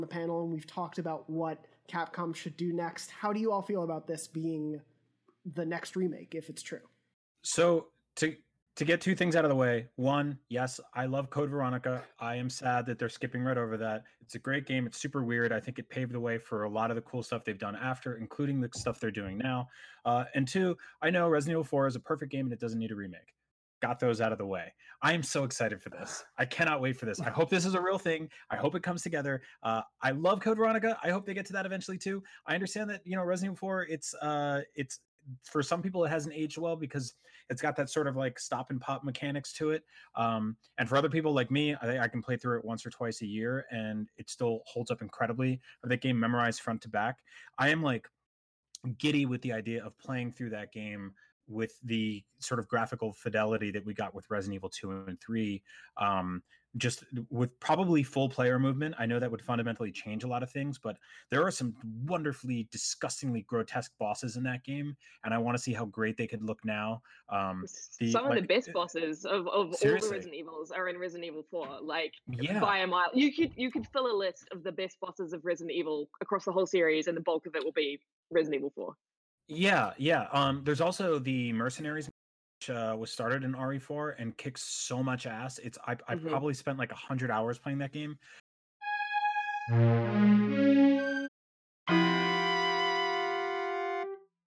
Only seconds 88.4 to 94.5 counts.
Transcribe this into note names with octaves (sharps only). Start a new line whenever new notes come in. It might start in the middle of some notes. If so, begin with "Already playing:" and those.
G#5
A#2
G#3
C#4
G6
F3 E4 F4 G4 F5 F#5 B5 C6